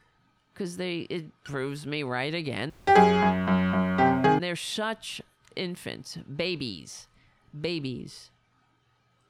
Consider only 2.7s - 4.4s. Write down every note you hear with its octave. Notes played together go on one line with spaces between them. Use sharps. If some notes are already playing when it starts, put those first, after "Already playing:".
G4
F#2 G#4
F#2
F#2
F#2
C3 G4
D#3 G#4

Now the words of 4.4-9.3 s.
They're such infants, babies. Babies.